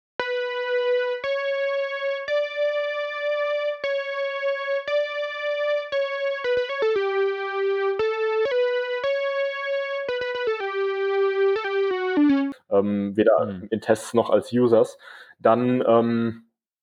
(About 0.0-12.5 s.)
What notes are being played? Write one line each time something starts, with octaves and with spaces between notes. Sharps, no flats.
B4
C#5
D5
C#5
D5
C#5
B4
B4
C#5
A4
G4
A4
C#5
B4
C#5
B4
B4
B4
A4
G4
A4
G4
F#4
D4
C#4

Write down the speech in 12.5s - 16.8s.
ähm, weder mhm. in Tests noch als Users, dann, ähm,